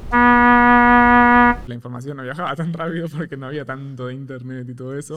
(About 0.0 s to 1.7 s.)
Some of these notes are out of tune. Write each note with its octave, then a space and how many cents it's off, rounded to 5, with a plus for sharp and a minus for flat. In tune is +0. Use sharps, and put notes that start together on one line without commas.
B3 -35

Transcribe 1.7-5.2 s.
La información no viajaba tan rápido porque no había tanto de internet y todo eso.